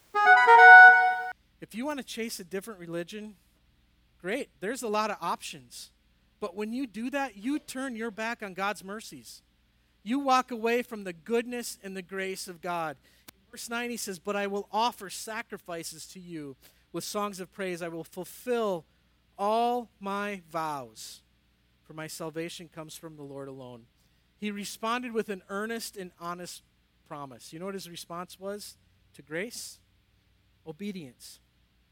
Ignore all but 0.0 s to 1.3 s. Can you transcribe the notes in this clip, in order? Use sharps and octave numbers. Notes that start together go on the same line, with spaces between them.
G#4
F#5
B5
A#4
F#5